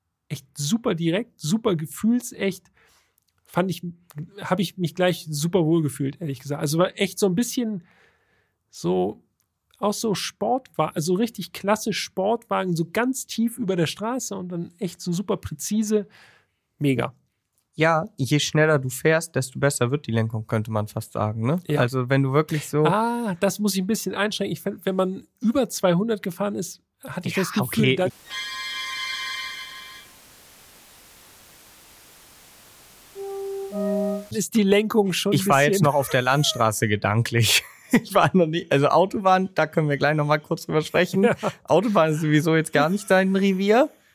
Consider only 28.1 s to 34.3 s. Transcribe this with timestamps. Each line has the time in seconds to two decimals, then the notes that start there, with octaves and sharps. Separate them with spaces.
28.30 C6 D6 G6 G#6 A#6 C7
33.15 G4
33.72 G3 D#5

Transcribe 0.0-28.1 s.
echt super direkt, super gefühlsecht. Fand ich, habe ich mich gleich super wohl gefühlt, ehrlich gesagt. Also war echt so ein bisschen so, auch so Sportwagen, also richtig klassisch Sportwagen, so ganz tief über der Straße und dann echt so super präzise. Mega. Ja, je schneller du fährst, desto besser wird die Lenkung, könnte man fast sagen. Ne? Ja. Also wenn du wirklich so, Ah, das muss ich ein bisschen einschränken. Ich find, wenn man über 200 gefahren ist, hatte ich Ja, das Gefühl, okay, dann